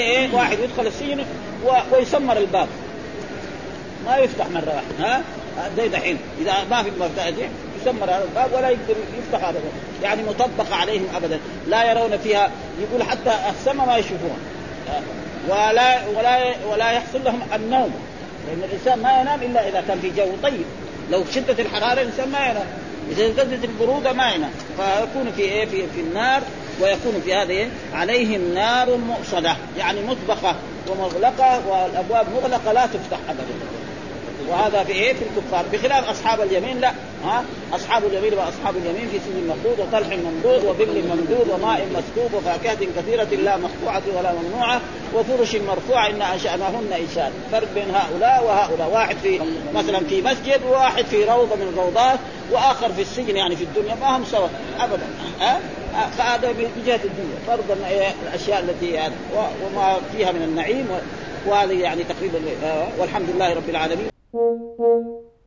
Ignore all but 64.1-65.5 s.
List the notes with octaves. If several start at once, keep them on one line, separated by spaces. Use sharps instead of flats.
A#3
A#3